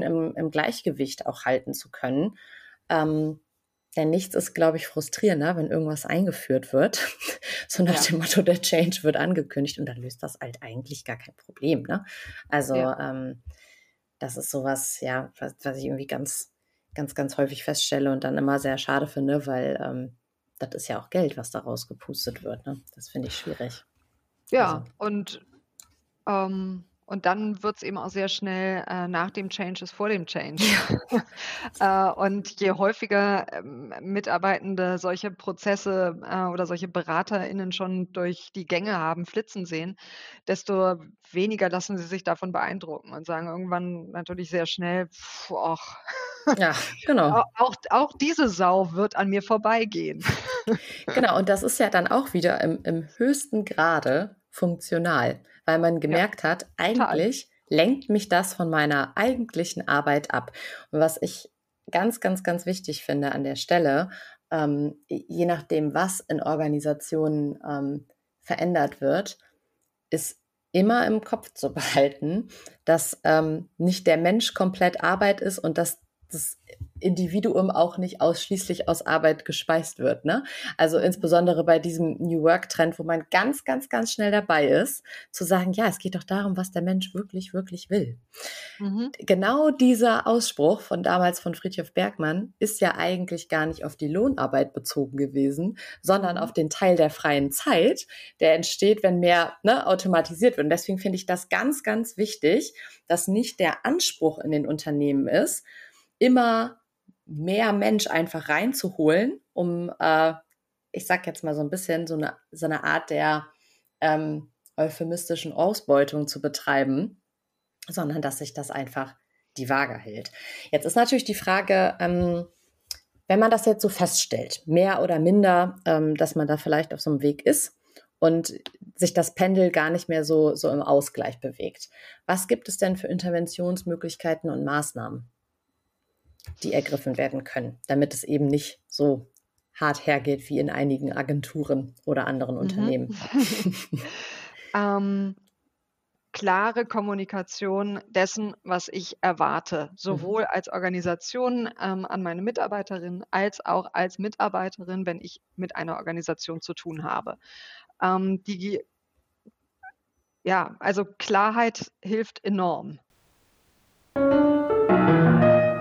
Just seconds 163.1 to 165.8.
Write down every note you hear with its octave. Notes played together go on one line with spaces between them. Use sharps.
C#4
D4
A4
B1
E3
A#2
D#5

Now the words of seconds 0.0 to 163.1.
im, im Gleichgewicht auch halten zu können? Ähm, denn nichts ist, glaube ich, frustrierender, wenn irgendwas eingeführt wird. so nach ja. dem Motto, der Change wird angekündigt und dann löst das halt eigentlich gar kein Problem. Ne? Also ja. ähm, das ist sowas, ja, was, was ich irgendwie ganz, ganz, ganz häufig feststelle und dann immer sehr schade finde, weil ähm, das ist ja auch Geld, was da rausgepustet wird. Ne? Das finde ich schwierig. Ja, also. und ähm, und dann wird es eben auch sehr schnell äh, nach dem Change ist vor dem Change. äh, und je häufiger ähm, Mitarbeitende solche Prozesse äh, oder solche BeraterInnen schon durch die Gänge haben, flitzen sehen, desto weniger lassen sie sich davon beeindrucken und sagen irgendwann natürlich sehr schnell, pff, och, ja, genau. auch, auch diese Sau wird an mir vorbeigehen. genau, und das ist ja dann auch wieder im, im höchsten Grade funktional, weil man gemerkt ja, hat, eigentlich total. lenkt mich das von meiner eigentlichen Arbeit ab. Und was ich ganz, ganz, ganz wichtig finde an der Stelle, ähm, je nachdem, was in Organisationen ähm, verändert wird, ist immer im Kopf zu behalten, dass ähm, nicht der Mensch komplett Arbeit ist und dass das Individuum auch nicht ausschließlich aus Arbeit gespeist wird. Ne? Also insbesondere bei diesem New Work-Trend, wo man ganz, ganz, ganz schnell dabei ist, zu sagen, ja, es geht doch darum, was der Mensch wirklich, wirklich will. Mhm. Genau dieser Ausspruch von damals von Friedhof Bergmann ist ja eigentlich gar nicht auf die Lohnarbeit bezogen gewesen, sondern auf den Teil der freien Zeit, der entsteht, wenn mehr ne, automatisiert wird. Und deswegen finde ich das ganz, ganz wichtig, dass nicht der Anspruch in den Unternehmen ist, immer mehr Mensch einfach reinzuholen, um, äh, ich sag jetzt mal so ein bisschen, so eine, so eine Art der ähm, euphemistischen Ausbeutung zu betreiben, sondern dass sich das einfach die Waage hält. Jetzt ist natürlich die Frage, ähm, wenn man das jetzt so feststellt, mehr oder minder, ähm, dass man da vielleicht auf so einem Weg ist und sich das Pendel gar nicht mehr so, so im Ausgleich bewegt. Was gibt es denn für Interventionsmöglichkeiten und Maßnahmen? Die ergriffen werden können, damit es eben nicht so hart hergeht wie in einigen Agenturen oder anderen mhm. Unternehmen. ähm, klare Kommunikation dessen, was ich erwarte, sowohl mhm. als Organisation ähm, an meine Mitarbeiterin als auch als Mitarbeiterin, wenn ich mit einer Organisation zu tun habe. Ähm, die, ja, also Klarheit hilft enorm.